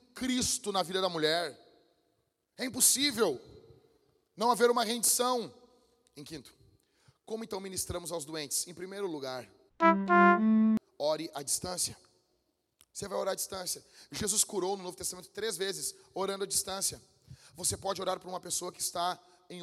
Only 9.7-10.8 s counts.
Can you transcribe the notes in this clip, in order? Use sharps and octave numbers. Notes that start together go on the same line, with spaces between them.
G3 E4
G3 F4
A3